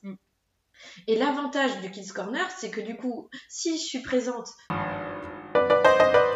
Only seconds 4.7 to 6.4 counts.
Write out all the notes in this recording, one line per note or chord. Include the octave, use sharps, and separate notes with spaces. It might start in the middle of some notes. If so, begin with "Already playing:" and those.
Already playing: G#1 G2 F3
B4 D5
B4 D5
C5 D#5
C5 D#5
B4 D5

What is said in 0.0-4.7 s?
Mm. Et l'avantage du Kids Corner, c'est que du coup, si je suis présente